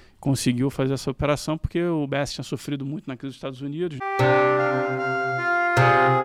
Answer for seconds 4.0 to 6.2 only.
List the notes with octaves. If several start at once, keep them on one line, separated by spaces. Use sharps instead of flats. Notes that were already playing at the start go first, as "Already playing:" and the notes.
Already playing: G4
C3 D4
F5
F5
F4
C3 G#4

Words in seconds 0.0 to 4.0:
conseguiu fazer essa operação porque o UBS tinha sofrido muito na crise dos Estados Unidos,